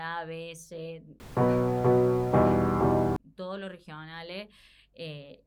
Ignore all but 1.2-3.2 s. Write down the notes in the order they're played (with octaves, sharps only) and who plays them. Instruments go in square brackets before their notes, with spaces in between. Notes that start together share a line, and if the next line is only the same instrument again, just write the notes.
[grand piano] B2 F#3 B3
B2 F#3 B3
E2 B2 G3 D#4
E2 B2 G3 D#4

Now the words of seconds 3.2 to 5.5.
todos los regionales, eh,